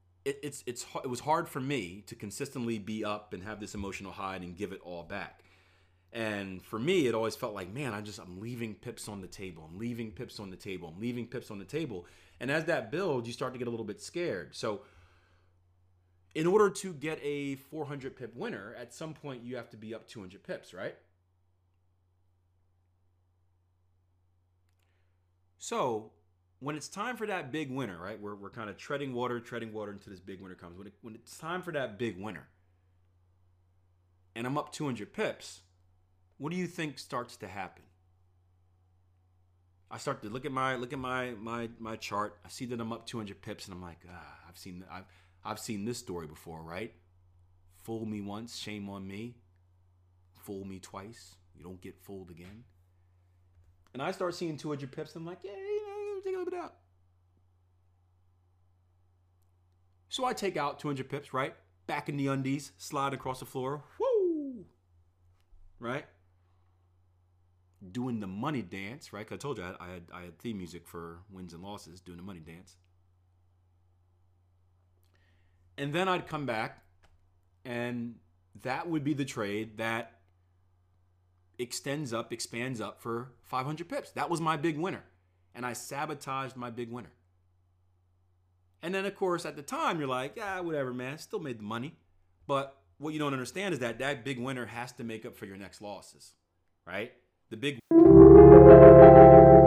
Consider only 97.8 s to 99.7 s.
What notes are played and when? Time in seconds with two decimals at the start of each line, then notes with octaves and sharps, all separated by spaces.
97.91 E4
97.98 F4
98.05 C#2 C#3 F3 E4 G4
98.21 F4 G#4
98.37 F4 G#4
98.54 G#4 C5
98.70 C5 E5
99.02 E5 G5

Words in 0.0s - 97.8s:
It, it's it's it was hard for me to consistently be up and have this emotional high and give it all back. And for me, it always felt like, man, I just I'm leaving pips on the table. I'm leaving pips on the table. I'm leaving pips on the table. And as that builds, you start to get a little bit scared. So in order to get a 400 pip winner, at some point you have to be up 200 pips, right? So when it's time for that big winner, right? We're, we're kind of treading water, treading water until this big winner comes. When, it, when it's time for that big winner, and I'm up 200 pips, what do you think starts to happen? I start to look at my look at my my my chart. I see that I'm up 200 pips, and I'm like, ah, I've seen I've I've seen this story before, right? Fool me once, shame on me. Fool me twice, you don't get fooled again. And I start seeing 200 pips. I'm like, yeah, take a little bit out. So I take out 200 pips, right? Back in the undies, slide across the floor. Woo! Right? Doing the money dance, right? Cause I told you I I had, I had theme music for wins and losses, doing the money dance. And then I'd come back, and that would be the trade that extends up, expands up for 500 pips. That was my big winner and I sabotaged my big winner. And then, of course, at the time, you're like, yeah, whatever, man, still made the money. But what you don't understand is that that big winner has to make up for your next losses, right? The big